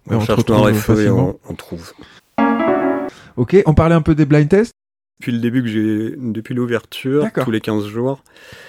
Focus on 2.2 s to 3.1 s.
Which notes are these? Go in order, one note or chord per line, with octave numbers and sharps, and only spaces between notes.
A#3 C#4
E4
D4 F#4
C#4 E4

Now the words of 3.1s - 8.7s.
Ok. On parlait un peu des blind tests? Depuis le début que j'ai, depuis l'ouverture, tous les 15 jours.